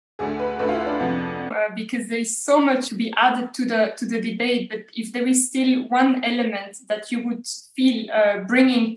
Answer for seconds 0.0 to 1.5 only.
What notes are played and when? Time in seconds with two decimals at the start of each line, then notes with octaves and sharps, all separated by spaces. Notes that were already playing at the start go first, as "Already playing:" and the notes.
0.19 D2 D3 A3 G#4
0.39 B4
0.59 D2 D3 A3 B4
0.69 F4
0.73 E4
0.86 D4
1.00 F2 C3 F3 B3